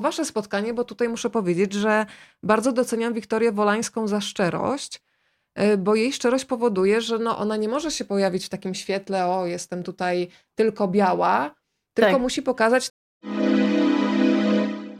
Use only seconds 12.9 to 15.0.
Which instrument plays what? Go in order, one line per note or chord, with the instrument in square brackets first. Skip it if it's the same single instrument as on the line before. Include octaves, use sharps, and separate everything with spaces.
[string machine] G#3 C4 D4 E4 B4 D#5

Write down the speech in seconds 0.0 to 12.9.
wasze spotkanie, bo tutaj muszę powiedzieć, że bardzo doceniam Wiktorię Wolańską za szczerość, y, bo jej szczerość powoduje, że no ona nie może się pojawić w takim świetle, o jestem tutaj tylko biała, tylko tak. musi pokazać